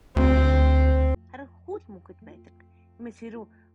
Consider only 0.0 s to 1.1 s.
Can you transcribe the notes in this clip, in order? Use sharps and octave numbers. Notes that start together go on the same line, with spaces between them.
D2 C4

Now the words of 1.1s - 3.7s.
харин хүүл мөнхөд байдаг. Иймээс хэрв